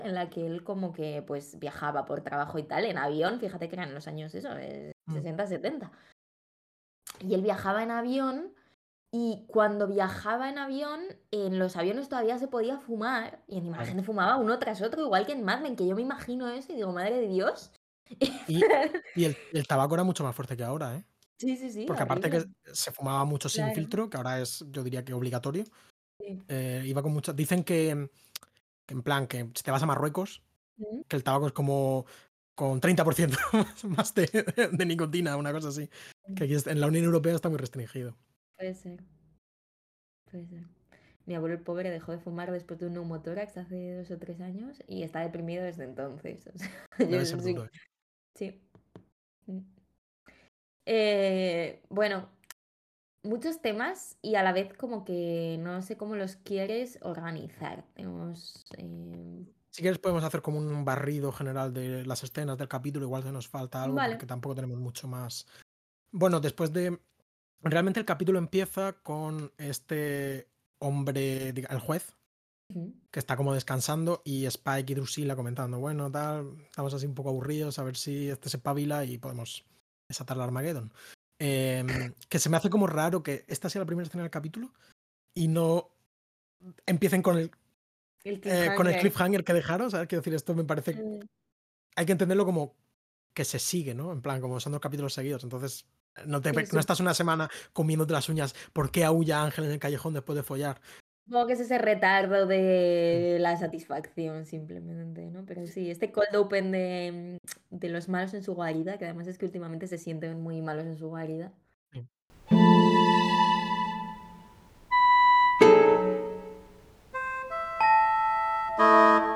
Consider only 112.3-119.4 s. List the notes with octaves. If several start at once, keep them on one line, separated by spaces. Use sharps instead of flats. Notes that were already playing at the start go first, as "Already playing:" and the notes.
F3 G#3 A3 A5 B5
B5
F#3 D#4 G#4 A4
C5
E5
A5 A#6
A3 E4 D#5